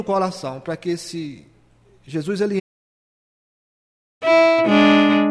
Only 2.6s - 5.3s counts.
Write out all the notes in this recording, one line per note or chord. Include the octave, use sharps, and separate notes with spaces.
E4
G#3 D4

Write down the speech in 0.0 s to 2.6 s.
o coração para que esse Jesus ele